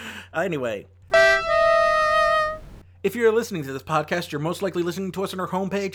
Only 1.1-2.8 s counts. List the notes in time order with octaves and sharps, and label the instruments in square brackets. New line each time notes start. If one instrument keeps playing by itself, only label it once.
[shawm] G4 [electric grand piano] E5
[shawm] D#5